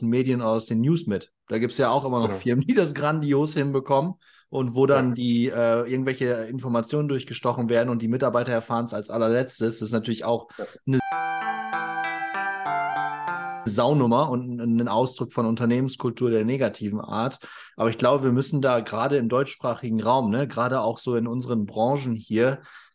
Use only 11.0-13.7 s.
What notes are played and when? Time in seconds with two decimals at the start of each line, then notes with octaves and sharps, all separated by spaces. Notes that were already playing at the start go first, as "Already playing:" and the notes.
Already playing: G5
11.12 E3
11.41 A3
11.73 E3
12.04 E4
12.34 G3
12.66 D3 F5
12.89 G5
12.96 D3
13.11 A5
13.28 F3
13.35 G5